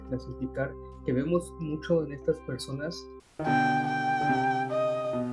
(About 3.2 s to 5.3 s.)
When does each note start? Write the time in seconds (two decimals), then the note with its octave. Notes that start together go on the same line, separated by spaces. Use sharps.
3.39 D#3
3.46 B2 D3 G5
3.87 G5
4.21 D3
4.29 C3
4.71 D#5
5.13 B2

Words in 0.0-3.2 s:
clasificar que vemos mucho en estas personas